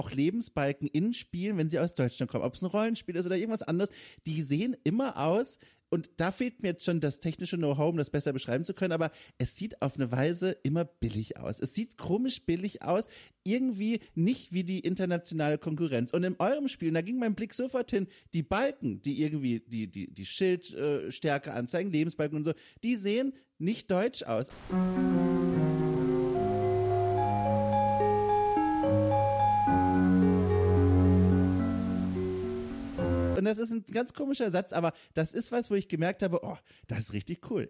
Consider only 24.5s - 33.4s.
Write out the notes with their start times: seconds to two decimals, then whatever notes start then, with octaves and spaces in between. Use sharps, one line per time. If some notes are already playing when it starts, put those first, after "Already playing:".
24.70 F#3 F#4
24.96 C4
25.11 F3
25.25 F#4
25.52 D#3 C4
25.79 F#4
25.93 C3
26.08 F#4
26.35 G#2 F5
26.62 F#4
26.90 F5
27.18 G#5
27.45 C#5
27.73 G#5
28.00 G#4
28.29 G#5
28.57 D#4
28.83 G#2 C#5
29.11 G#5
29.40 G#5
29.67 F#2 C#4
29.95 C#4
30.22 G#4
30.50 G#4
30.77 C#4
31.04 G#4
31.32 C#4
31.60 A#3
31.87 C#4
32.16 F#4
32.43 A#3
32.71 C#4
32.98 F2 C5